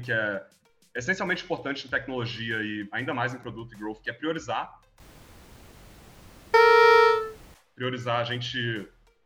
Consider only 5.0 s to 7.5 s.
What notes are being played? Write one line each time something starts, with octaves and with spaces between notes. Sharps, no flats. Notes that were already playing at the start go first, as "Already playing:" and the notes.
A4 A#4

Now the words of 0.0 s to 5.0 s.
que é essencialmente importante em tecnologia e ainda mais em produto e growth, que é priorizar.